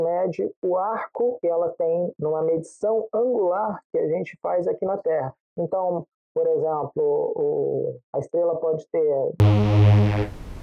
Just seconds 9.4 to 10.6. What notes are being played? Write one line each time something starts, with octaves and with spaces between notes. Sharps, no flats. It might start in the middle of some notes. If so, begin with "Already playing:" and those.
Already playing: G#2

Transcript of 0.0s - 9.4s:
mede o arco que ela tem numa medição angular que a gente faz aqui na Terra. Então, por exemplo, o, a estrela pode ter